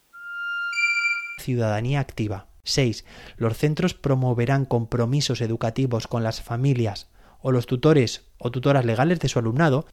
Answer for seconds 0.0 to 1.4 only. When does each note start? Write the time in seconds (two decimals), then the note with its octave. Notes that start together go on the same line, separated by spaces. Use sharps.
0.16 F6
0.72 D7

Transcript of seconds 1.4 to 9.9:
ciudadanía activa. 6. Los centros promoverán compromisos educativos con las familias o los tutores o tutoras legales de su alumnado